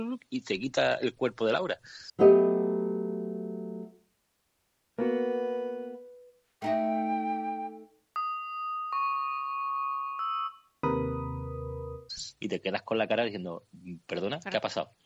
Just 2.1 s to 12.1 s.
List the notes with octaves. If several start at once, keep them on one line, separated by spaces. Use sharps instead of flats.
F#3 A3 B3 G4 D#5
A#3 B3 F#4 B4
A3 D#4 F#4 G5
D#6
C#6
E6
D#2 C3 A#4 B4 B5 D#6